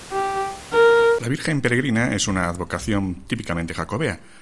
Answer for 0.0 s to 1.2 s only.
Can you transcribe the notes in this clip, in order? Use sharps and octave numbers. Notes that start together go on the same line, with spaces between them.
G4
A#4